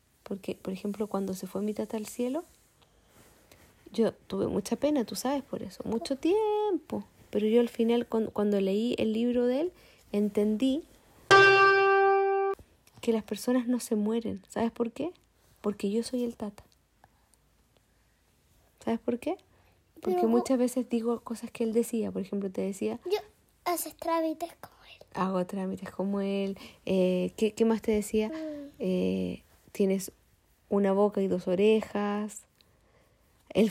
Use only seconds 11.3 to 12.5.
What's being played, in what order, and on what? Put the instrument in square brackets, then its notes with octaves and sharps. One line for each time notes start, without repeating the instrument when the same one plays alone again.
[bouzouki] G4